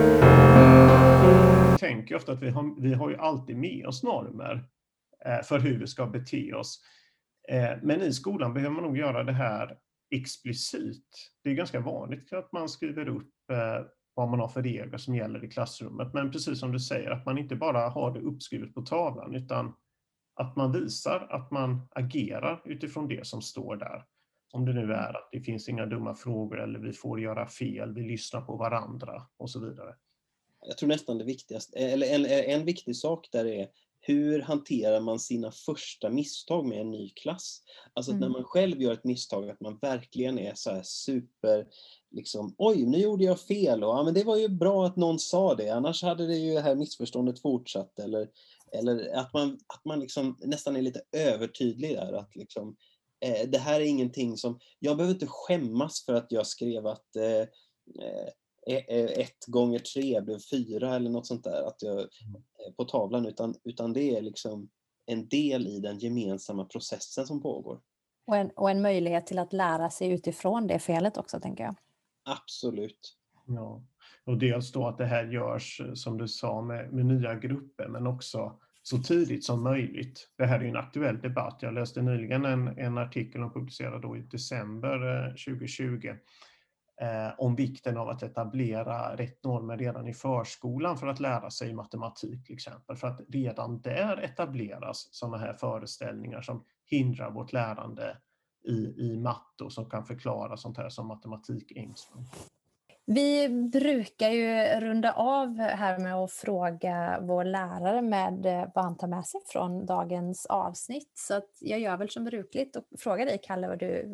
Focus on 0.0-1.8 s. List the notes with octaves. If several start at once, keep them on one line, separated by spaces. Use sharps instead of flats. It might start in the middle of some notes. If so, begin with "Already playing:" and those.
Already playing: D#2 D#3 A3
F1
C3
C4
F#3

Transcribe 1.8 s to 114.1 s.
tänker ofta att vi har, vi har ju alltid med oss normer för hur vi ska bete oss. Men i skolan behöver man nog göra det här explicit. Det är ganska vanligt att man skriver upp vad man har för regler som gäller i klassrummet. Men precis som du säger, att man inte bara har det uppskrivet på tavlan utan att man visar att man agerar utifrån det som står där. Om det nu är att det finns inga dumma frågor eller vi får göra fel, vi lyssnar på varandra och så vidare. Jag tror nästan det viktigaste, eller en, en viktig sak där är hur hanterar man sina första misstag med en ny klass? Alltså mm. när man själv gör ett misstag, att man verkligen är så super, liksom, oj, nu gjorde jag fel och ja, men det var ju bra att någon sa det, annars hade det ju det här missförståndet fortsatt. Eller, eller att man, att man liksom nästan är lite övertydlig där, att liksom, eh, det här är ingenting som, jag behöver inte skämmas för att jag skrev att eh, eh ett gånger tre blev fyra eller något sånt där att jag, eh, på tavlan utan, utan det är liksom en del i den gemensamma processen som pågår. Och en, och en möjlighet till att lära sig utifrån det felet också, tänker jag. Absolut. Ja. Och dels då att det här görs, som du sa, med, med nya grupper, men också så tidigt som möjligt. Det här är en aktuell debatt. Jag läste nyligen en, en artikel och publicerade då i december 2020 eh, eh, Eh, om vikten av att etablera rätt normer redan i förskolan för att lära sig matematik till exempel. För att redan där etableras sådana här föreställningar som hindrar vårt lärande i, i matte och som kan förklara sånt här som matematikängslan. Vi brukar ju runda av här med att fråga vår lärare med eh, vad han tar med sig från dagens avsnitt. Så att jag gör väl som brukligt och frågar dig, Kalle, vad du,